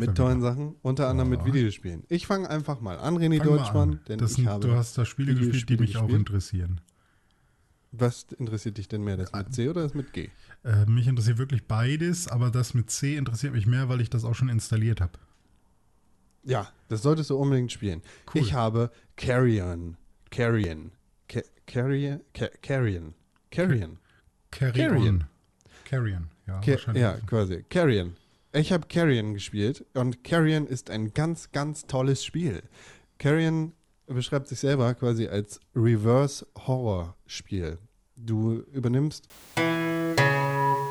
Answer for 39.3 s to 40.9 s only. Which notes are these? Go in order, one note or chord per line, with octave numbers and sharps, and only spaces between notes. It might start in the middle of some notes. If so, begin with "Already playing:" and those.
E3
C#3